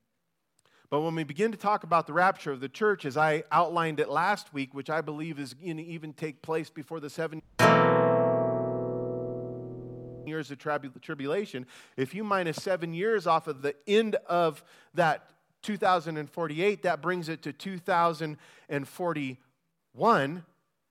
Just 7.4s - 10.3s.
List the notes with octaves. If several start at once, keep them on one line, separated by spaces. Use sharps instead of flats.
B2 E3 F#3 A3 A#3 C4